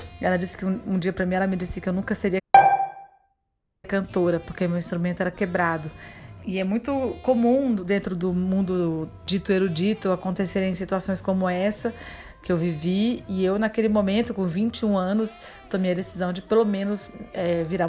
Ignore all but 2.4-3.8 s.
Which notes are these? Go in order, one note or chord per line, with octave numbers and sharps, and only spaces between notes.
G5